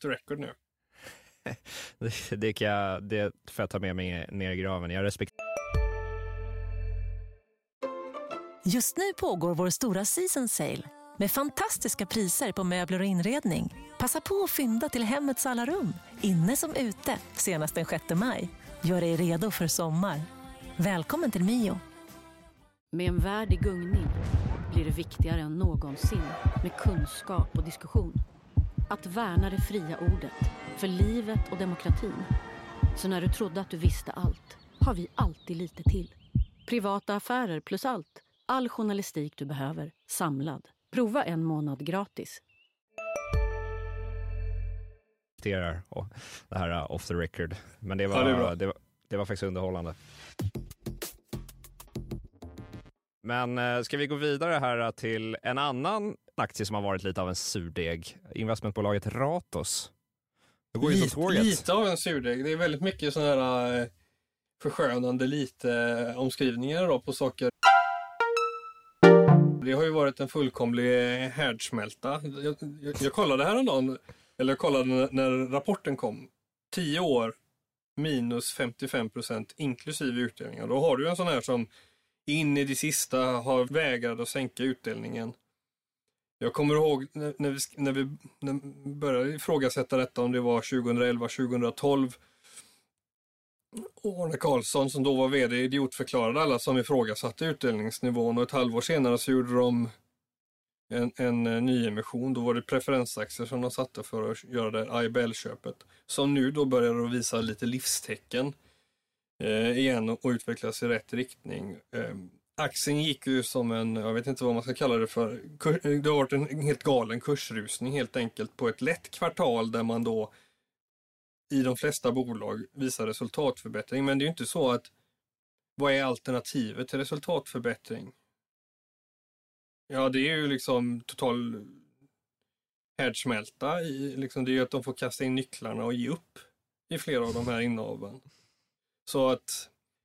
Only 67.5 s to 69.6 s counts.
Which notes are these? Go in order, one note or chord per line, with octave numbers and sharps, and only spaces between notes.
F5 G5 B5 E6 F6
A#4
E6
F3 D4 G4 A#4 D5
D3 F3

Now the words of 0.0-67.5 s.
the record nu. det, det, kan jag, det får jag ta med mig ner i graven. Jag respekterar Just nu pågår vår stora season sale med fantastiska priser på möbler och inredning. Passa på att fynda till hemmets alla rum, inne som ute, senast den 6 maj. Gör dig redo för sommar. Välkommen till Mio. Med en värld i gungning blir det viktigare än någonsin med kunskap och diskussion. Att värna det fria ordet, för livet och demokratin. Så när du trodde att du visste allt, har vi alltid lite till. Privata affärer plus allt All journalistik du behöver, samlad. Prova en månad gratis. Det här uh, off the record. Men det var, ja, det, det, var, det var faktiskt underhållande. Men uh, ska vi gå vidare här till en annan aktie som har varit lite av en surdeg. Investmentbolaget Ratos. Det går ju lite, lite av en surdeg. Det är väldigt mycket sådana här uh, förskönande lite eh, omskrivningar då på saker.